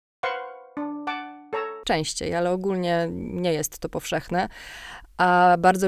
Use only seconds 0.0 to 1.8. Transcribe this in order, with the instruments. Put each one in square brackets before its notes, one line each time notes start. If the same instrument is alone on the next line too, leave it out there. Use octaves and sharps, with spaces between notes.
[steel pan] B4 C5 F5 F#5 C6 C#6
D4
F#5 A5 D6
A4 C#5 A#5 E6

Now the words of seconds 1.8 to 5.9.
częściej, ale ogólnie nie jest to powszechne, a bardzo